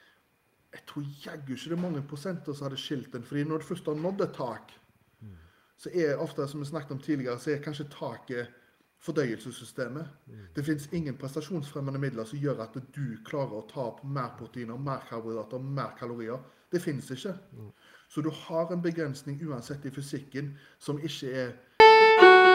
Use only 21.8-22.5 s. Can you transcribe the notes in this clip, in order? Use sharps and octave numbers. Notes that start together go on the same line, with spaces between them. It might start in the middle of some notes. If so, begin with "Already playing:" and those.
Already playing: A4
F#4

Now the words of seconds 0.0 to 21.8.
Jeg tror jaggu ikke det er mange prosenter som hadde skilt en. fordi når du først har nådd et tak, så er ofte, som vi snakket om tidligere, så er kanskje taket fordøyelsessystemet. Det fins ingen prestasjonsfremmende midler som gjør at du klarer å ta opp mer proteiner, mer karbohydrater, mer kalorier. Det fins ikke. Så du har en begrensning uansett i fysikken som ikke er